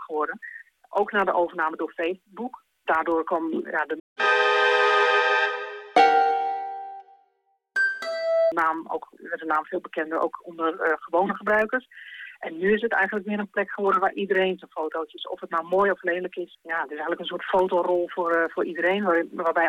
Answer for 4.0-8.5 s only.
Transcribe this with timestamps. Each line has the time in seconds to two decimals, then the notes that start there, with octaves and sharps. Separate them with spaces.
4.20 G#4 B4 C5 D#5 G5 A5
5.96 G4 A#4 F#5
7.76 G6
8.02 E5